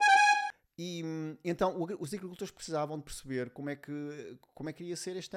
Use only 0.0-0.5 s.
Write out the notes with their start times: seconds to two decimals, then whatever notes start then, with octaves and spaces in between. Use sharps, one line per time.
0.01 G#5
0.08 G5
0.15 G#5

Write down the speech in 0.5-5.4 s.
E então os agricultores precisavam de perceber como é que, como é que ia ser este